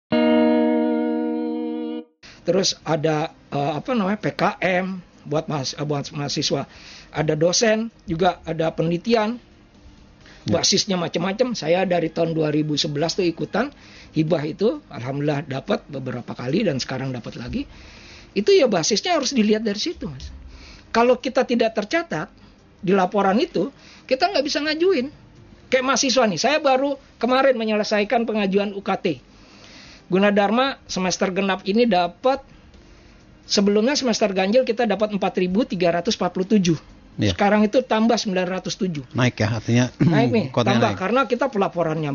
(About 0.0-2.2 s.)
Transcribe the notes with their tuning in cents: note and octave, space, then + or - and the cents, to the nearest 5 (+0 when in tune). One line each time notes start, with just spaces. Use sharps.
A#3 +40 D#4 +0